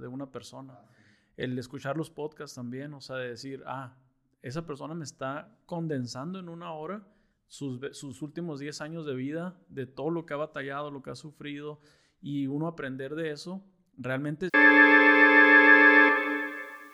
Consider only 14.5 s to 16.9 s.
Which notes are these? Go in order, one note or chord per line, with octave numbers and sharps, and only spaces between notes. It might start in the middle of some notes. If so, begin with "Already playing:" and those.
D4 G#4 A4 C5 C#5 A5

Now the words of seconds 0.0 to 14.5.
de una persona. El escuchar los podcasts también, o sea, de decir, ah, esa persona me está condensando en una hora sus, sus, últimos 10 años de vida, de todo lo que ha batallado, lo que ha sufrido, y uno aprender de eso, realmente